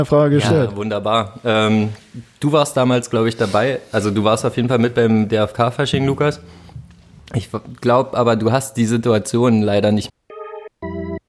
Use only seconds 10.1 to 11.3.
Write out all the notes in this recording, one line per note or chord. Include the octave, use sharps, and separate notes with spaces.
G#4 A4 D#5
F2 G3 E4 B5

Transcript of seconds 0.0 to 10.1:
Frage gestellt. Ja, wunderbar. Ähm, du warst damals, glaube ich, dabei. Also du warst auf jeden Fall mit beim DFK-Fasching, Lukas. Ich glaube aber, du hast die Situation leider nicht